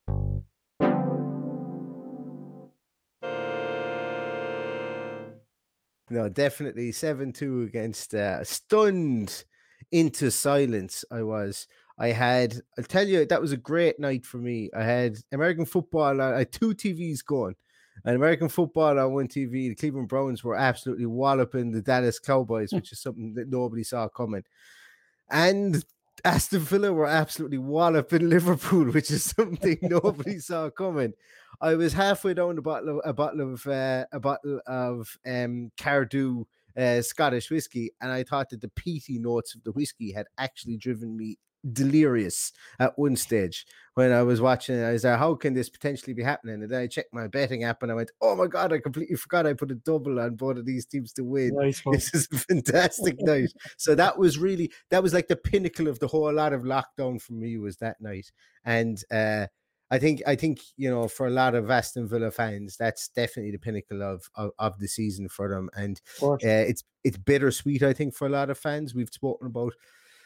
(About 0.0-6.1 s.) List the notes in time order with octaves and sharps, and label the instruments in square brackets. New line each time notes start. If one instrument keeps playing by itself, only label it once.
[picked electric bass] G1
[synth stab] D3 F3 G3 B3 C4
[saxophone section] A2 D3 A#3 F4 C5